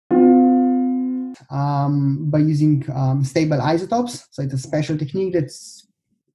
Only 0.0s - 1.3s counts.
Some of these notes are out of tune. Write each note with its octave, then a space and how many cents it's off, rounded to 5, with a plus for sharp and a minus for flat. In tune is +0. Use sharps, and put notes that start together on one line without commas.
C4 -40 F4 +25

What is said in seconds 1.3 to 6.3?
um, by using um, stable isotopes so it's a special technique that's